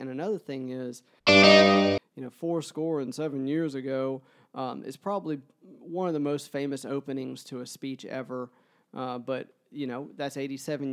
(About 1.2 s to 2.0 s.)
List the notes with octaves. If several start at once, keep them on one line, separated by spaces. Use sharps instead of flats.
G2 D4
D#4